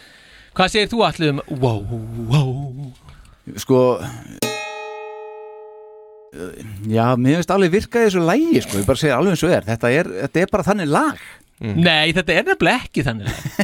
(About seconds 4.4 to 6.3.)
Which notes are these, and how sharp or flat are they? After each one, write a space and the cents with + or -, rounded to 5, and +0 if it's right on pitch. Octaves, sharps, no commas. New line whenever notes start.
A4 -35 D#5 +5 G#5 +0